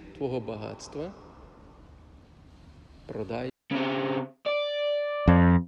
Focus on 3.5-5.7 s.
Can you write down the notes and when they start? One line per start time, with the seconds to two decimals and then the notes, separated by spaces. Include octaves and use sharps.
3.71 C#3 C4
4.46 D5
5.28 F2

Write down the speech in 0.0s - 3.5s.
твого багатства, продай